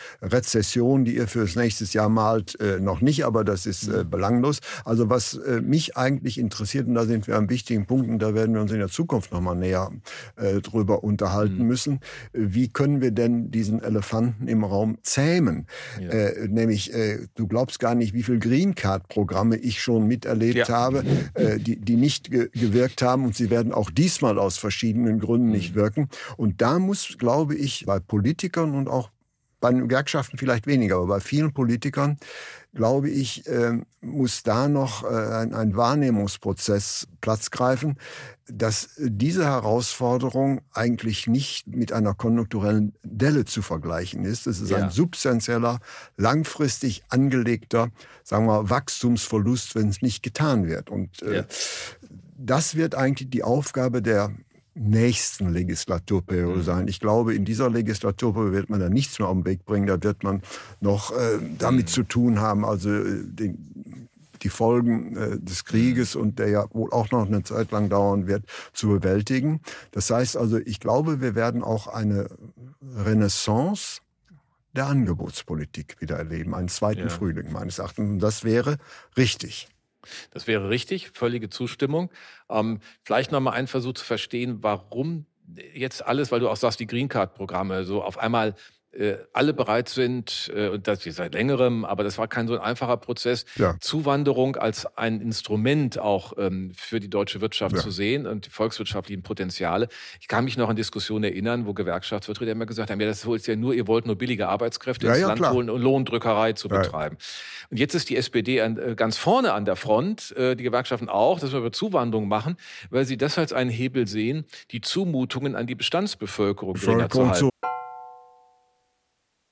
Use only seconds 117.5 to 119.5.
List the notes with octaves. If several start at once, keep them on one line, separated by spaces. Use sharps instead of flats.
B4 F#5 A5 C6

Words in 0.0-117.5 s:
Rezession, die ihr fürs nächste Jahr malt, äh, noch nicht, aber das ist äh, belanglos. Also was äh, mich eigentlich interessiert, und da sind wir an wichtigen Punkten, da werden wir uns in der Zukunft nochmal näher äh, drüber unterhalten mhm. müssen. Wie können wir denn diesen Elefanten im Raum zähmen? Ja. Äh, nämlich, äh, du glaubst gar nicht, wie viel Green Card Programme ich schon miterlebt ja. habe, äh, die, die nicht ge gewirkt haben und sie werden auch diesmal aus verschiedenen Gründen mhm. nicht wirken. Und da muss, glaube ich, bei Politikern und auch bei den Gewerkschaften vielleicht weniger, aber bei vielen Politikern, glaube ich, ähm, muss da noch äh, ein Wahrnehmungsprozess Platz greifen, dass diese Herausforderung eigentlich nicht mit einer konjunkturellen Delle zu vergleichen ist. Es ist ja. ein substanzieller, langfristig angelegter, sagen wir, Wachstumsverlust, wenn es nicht getan wird. Und äh, ja. das wird eigentlich die Aufgabe der nächsten Legislaturperiode mhm. sein. Ich glaube, in dieser Legislaturperiode wird man da nichts mehr auf den Weg bringen. Da wird man noch äh, damit mhm. zu tun haben, also äh, den, die Folgen äh, des Krieges und der ja wohl auch noch eine Zeit lang dauern wird, zu bewältigen. Das heißt also, ich glaube, wir werden auch eine Renaissance der Angebotspolitik wieder erleben, einen zweiten ja. Frühling meines Erachtens. Und das wäre richtig. Das wäre richtig, völlige Zustimmung. Ähm, vielleicht nochmal einen Versuch zu verstehen, warum jetzt alles, weil du auch sagst, die Green Card Programme so auf einmal äh, alle bereit sind, äh, und das seit längerem, aber das war kein so ein einfacher Prozess, ja. Zuwanderung als ein Instrument auch ähm, für die deutsche Wirtschaft ja. zu sehen und die volkswirtschaftlichen Potenziale. Ich kann mich noch an Diskussionen erinnern, wo Gewerkschaftsvertreter immer gesagt haben, ja, das ist ja nur, ihr wollt nur billige Arbeitskräfte ja, ins Land klar. holen und Lohndrückerei zu betreiben. Und jetzt ist die SPD an, äh, ganz vorne an der Front, äh, die Gewerkschaften auch, dass wir über Zuwanderung machen, weil sie das als einen Hebel sehen, die Zumutungen an die Bestandsbevölkerung Bevölkerung zu, zu